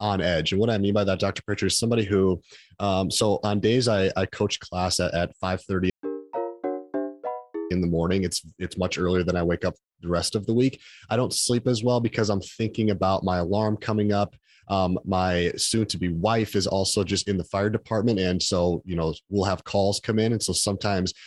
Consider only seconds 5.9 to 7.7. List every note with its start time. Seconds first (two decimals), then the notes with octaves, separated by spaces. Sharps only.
6.03 D4 G4 A#4
6.33 F4 A#4 C#5 F5 A#5
6.64 D4 F#4 A#4 C#5 F#5
6.94 D4 G4 C5 E5
7.24 B4 D#5 F#5 B5
7.54 E4 G#4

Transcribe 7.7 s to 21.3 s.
in the morning, it's, it's much earlier than I wake up the rest of the week. I don't sleep as well because I'm thinking about my alarm coming up. Um, my soon to be wife is also just in the fire department. And so, you know, we'll have calls come in. And so sometimes